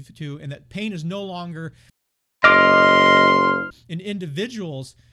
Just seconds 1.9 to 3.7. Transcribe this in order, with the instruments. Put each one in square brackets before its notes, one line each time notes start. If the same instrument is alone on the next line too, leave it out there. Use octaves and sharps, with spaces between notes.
[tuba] F#1 [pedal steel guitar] D#5 D6 [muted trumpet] C6 [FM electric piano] F6